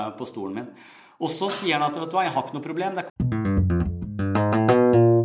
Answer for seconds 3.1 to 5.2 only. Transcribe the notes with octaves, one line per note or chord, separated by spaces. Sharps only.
B2
A2
G2
F#2
F2
E2
F2
G#2
G2
G#2
A2
B2
A#2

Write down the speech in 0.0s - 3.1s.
på stolen min. Og så sier han at vet du hva, jeg har ikke noe problem, det er